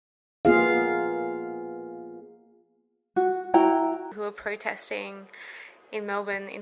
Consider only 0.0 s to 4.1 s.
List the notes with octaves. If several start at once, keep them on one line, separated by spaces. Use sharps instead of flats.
A#3 B3 F4 G#4 F5
F#4
E4 F#4 G5 A#5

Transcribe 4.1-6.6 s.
who were protesting in Melbourne in